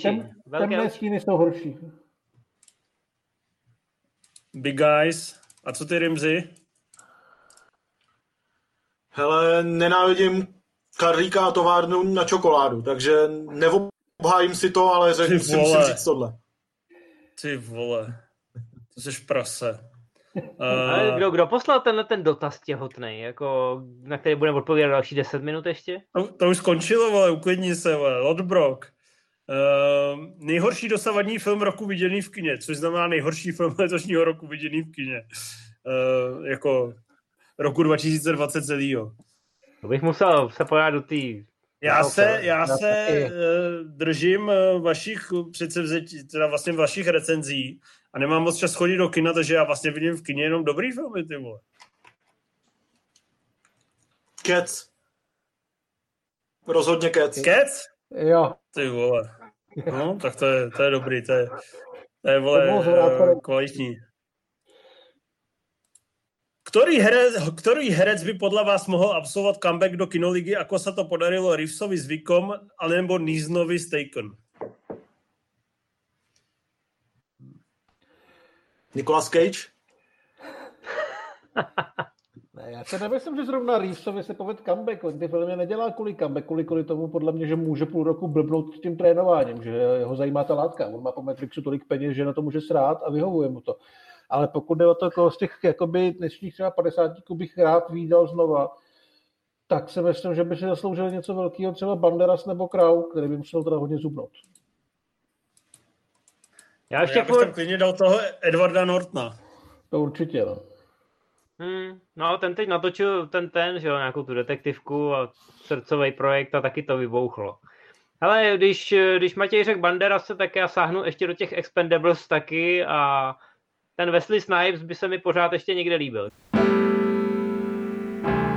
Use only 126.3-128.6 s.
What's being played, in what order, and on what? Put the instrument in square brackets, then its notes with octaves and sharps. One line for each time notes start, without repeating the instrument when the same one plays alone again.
[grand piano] A2 G3 B3 E4 G4
D2 C3 E3 G3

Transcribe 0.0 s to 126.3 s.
Tem, Velké temné oči. stíny jsou horší. Big Guys. A co ty Rimzy? Hele, nenávidím Karlíka a továrnu na čokoládu, takže neobhájím si to, ale řek, Ty musím, vole. musím říct tohle. Ty vole. To jsi prase. Ale Uh, kdo, kdo poslal tenhle ten dotaz těhotný, jako, na který budeme odpovídat další 10 minut ještě? to, to už skončilo, vole, uklidni se, vole. Lodbrok. Uh, nejhorší dosavadní film roku viděný v kině, což znamená nejhorší film letošního roku viděný v kině. Uh, jako roku 2020 celýho. To bych musel se podívat do té... Já No, se, já Já se taky. uh, držím uh, vašich předsevzetí, teda vlastně vašich recenzí a nemám moc čas chodit do kina, takže já vlastně vidím v kině jenom dobrý filmy, ty vole. Cats. Rozhodně Cats. Cats? Jo, Ty vole. No, tak to je, to je dobrý, to je, to je To vole, bylo zvrátné. eh, kvalitní. Ktorý herec, ktorý herec by podľa vás mohl absolvovat comeback do kinoligy, ako sa to podarilo Reevesovi s Vickom, alebo Niznovi s Taken? Nicolas Cage. ne, já si nemyslím, že zrovna Reevesovi se poved comeback. On ty filmy nedělá kvůli comeback, kvůli, kvůli tomu podle mě, že může půl roku blbnout s tím trénováním, že ho zajímá ta látka. On má po Matrixu tolik peněz, že na to může srát a vyhovuje mu to. Ale pokud jde o to, koho z těch jakoby dnešních třeba 50 bych rád výdal znova, tak si myslím, že by si zasloužil něco velkého, třeba Banderas nebo Krau, který by musel teda hodně zubnout. Já ještě Já bych tam klidně dal toho Edwarda Nortona. To určitě, no. Hmm, no, ten teď natočil ten ten, že jo, nějakou tu detektivku a srdcový projekt a taky to vybouchlo. Ale když, když Matěj řekl Banderase, tak já sáhnu ještě do těch Expendables taky a ten Wesley Snipes by se mi pořád ještě někde líbil.